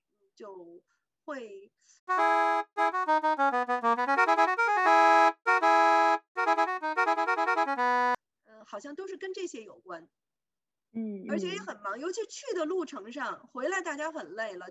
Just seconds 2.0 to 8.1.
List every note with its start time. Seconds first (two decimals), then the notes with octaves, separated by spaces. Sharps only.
2.09 F#4
2.18 E4 G#4
2.77 E4 G#4
2.93 F#4
3.07 D#4
3.23 D#4
3.38 C#4
3.52 B3
3.68 B3
3.83 A#3
3.97 B3
4.07 C#4
4.17 F#4 A#4
4.27 E4 G#4
4.37 E4 G#4
4.47 F#4
4.58 A#4
4.67 G#4
4.77 F#4
4.86 E4 G#4
5.47 F#4 A#4
5.62 E4 G#4
6.37 F#4 A#4
6.46 E4 G#4
6.57 E4 G#4
6.66 F#4
6.82 D#4
6.97 F#4 A#4
7.06 E4 G#4
7.16 E4 G#4
7.27 F#4 A#4
7.37 E4 G#4
7.46 F#4 A#4
7.56 E4 G#4
7.66 C#4
7.77 B3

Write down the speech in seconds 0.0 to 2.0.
就会，